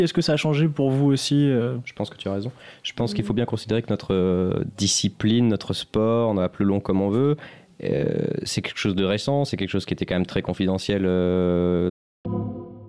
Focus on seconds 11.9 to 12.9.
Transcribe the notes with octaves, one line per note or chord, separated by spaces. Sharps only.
G#2 F3 B3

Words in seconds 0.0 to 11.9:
Est-ce que ça a changé pour vous aussi euh? Je pense que tu as raison. Je pense qu'il faut bien considérer que notre euh, discipline, notre sport, on a plus long comme on veut, euh, c'est quelque chose de récent, c'est quelque chose qui était quand même très confidentiel euh,